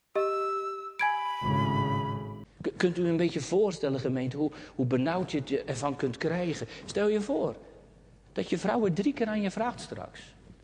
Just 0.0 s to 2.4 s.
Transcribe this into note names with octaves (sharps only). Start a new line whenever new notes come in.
G4 D#5 E6
G#5 B5 G#6 D7
G#1 A2 C#3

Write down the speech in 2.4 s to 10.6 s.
Kunt u een beetje voorstellen, gemeente, hoe, hoe benauwd je het ervan kunt krijgen? Stel je voor dat je vrouw drie keer aan je vraagt straks.